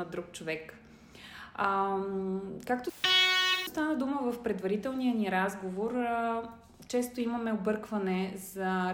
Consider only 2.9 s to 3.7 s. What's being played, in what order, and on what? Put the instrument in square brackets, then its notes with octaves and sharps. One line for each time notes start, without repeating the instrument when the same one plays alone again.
[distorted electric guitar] F#4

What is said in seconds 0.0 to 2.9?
друг човек. А, както